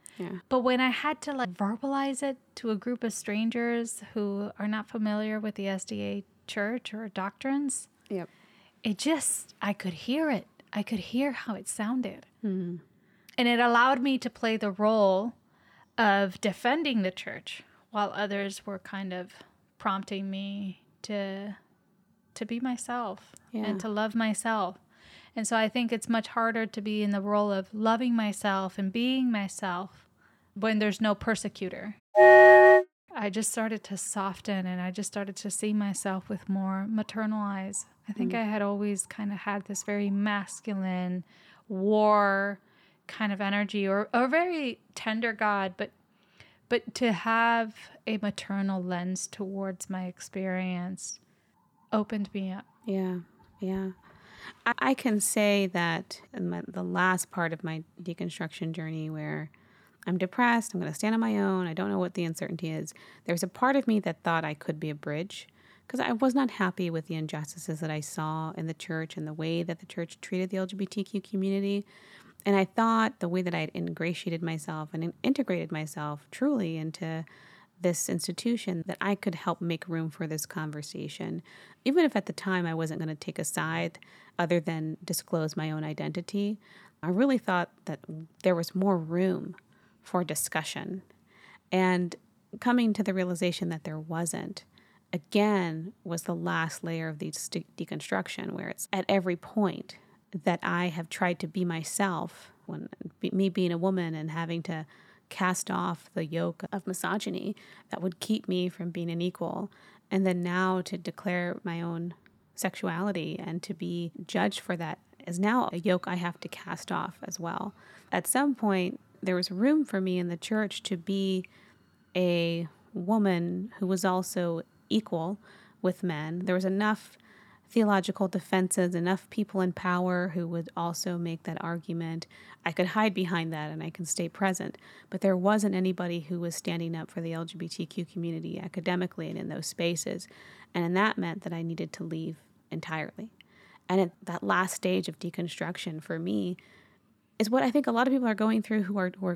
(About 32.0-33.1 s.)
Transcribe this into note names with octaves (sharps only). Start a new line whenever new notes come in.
F#4 D#5 G#5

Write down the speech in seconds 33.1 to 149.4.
I just started to soften and I just started to see myself with more maternal eyes. I think mm. I had always kind of had this very masculine war kind of energy or a very tender God, but but to have a maternal lens towards my experience opened me up. Yeah, yeah. I, I can say that in my, the last part of my deconstruction journey where I'm depressed, I'm going to stand on my own, I don't know what the uncertainty is. There's a part of me that thought I could be a bridge because I was not happy with the injustices that I saw in the church and the way that the church treated the LGBTQ community. And I thought the way that I had ingratiated myself and integrated myself truly into this institution that I could help make room for this conversation, even if at the time I wasn't going to take a side other than disclose my own identity. I really thought that there was more room for discussion. And coming to the realization that there wasn't, again, was the last layer of the de- deconstruction, where it's at every point that I have tried to be myself, when be, me being a woman and having to cast off the yoke of misogyny that would keep me from being an equal, and then now to declare my own sexuality and to be judged for that is now a yoke I have to cast off as well. At some point, there was room for me in the church to be a woman who was also equal with men. There was enough theological defenses, enough people in power who would also make that argument. I could hide behind that and I can stay present. But there wasn't anybody who was standing up for the LGBTQ community academically and in those spaces. And that meant that I needed to leave entirely. And it, that last stage of deconstruction for me is what I think a lot of people are going through who are, who are